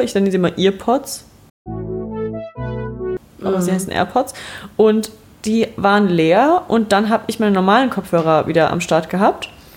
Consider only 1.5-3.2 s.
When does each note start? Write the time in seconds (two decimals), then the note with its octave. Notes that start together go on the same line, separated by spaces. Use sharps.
1.66 A1 A2 E3 A3 F#4
1.88 F#4
2.10 A4
2.33 E5
2.55 B1 B2 A3 B4
2.99 F#4